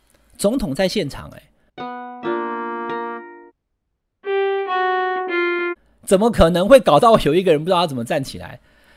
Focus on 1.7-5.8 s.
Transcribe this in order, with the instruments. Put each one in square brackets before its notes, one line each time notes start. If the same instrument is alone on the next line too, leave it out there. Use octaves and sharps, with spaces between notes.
[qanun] B3 F#5
[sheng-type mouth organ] A#3 [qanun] D4 F4 E5
[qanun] A#4
[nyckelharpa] G4
F#4
F4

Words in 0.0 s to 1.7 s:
总统在现场，哎，